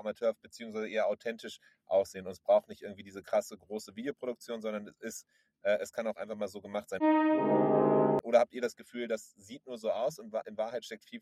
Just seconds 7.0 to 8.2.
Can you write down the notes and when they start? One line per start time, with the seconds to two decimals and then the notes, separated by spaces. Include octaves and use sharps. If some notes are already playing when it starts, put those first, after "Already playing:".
Already playing: D#4
7.34 D2 C3 D#3 G#3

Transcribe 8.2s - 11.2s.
Oder habt ihr das Gefühl, das sieht nur so aus und in Wahrheit steckt viel,